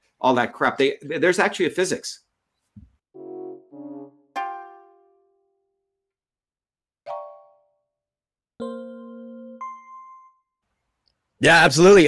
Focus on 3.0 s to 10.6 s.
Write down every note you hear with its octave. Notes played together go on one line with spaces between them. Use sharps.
C#3 A#3 E4 F#4
C#3 D4
F4 G4
D5 E5 F5 G5 A#5 C#6
A#3 C5
C6